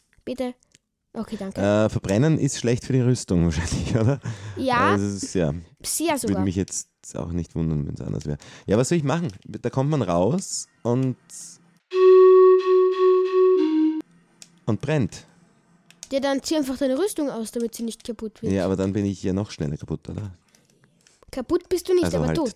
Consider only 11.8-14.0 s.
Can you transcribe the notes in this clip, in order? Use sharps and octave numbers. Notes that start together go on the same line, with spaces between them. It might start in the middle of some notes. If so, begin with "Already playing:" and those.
F#4
F#4
F#4
F#4
D#4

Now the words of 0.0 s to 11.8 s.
Bitte. Okay, danke. Äh, verbrennen ist schlecht für die Rüstung wahrscheinlich, oder? ja, Also ist, ja. sehr Würde sogar. mich jetzt auch nicht wundern, wenn es anders wäre. Ja, was soll ich machen? Da kommt man raus und,